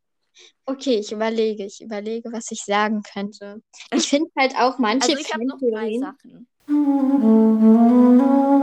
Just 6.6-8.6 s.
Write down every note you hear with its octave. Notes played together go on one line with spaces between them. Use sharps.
D4
C#4
C4
C#4
A3
A3
A#3
B3
C#4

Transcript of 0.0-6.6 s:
Okay, ich überlege, ich überlege, was ich sagen könnte. Ich finde halt auch manche Also ich habe noch drei Fantheorien, Sachen.